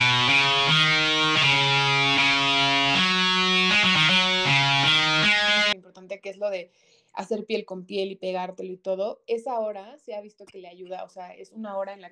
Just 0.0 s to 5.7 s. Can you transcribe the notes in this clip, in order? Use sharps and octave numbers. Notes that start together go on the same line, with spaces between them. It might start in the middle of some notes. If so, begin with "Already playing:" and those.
Already playing: B2
C#3
D#3
D#3
C#3
C#3
F#3
G#3
F#3
D#3
F#3
C#3
D#3
G#3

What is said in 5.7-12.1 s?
importante, que es lo de hacer piel con piel y pegártelo y todo. Esa hora se ha visto que le ayuda, o sea, es una hora en la